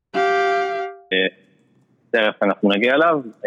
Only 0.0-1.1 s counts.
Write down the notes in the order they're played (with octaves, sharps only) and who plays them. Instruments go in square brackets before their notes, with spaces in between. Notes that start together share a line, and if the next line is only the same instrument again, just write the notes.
[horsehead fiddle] G4 F5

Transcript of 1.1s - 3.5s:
תכף אנחנו נגיע אליו,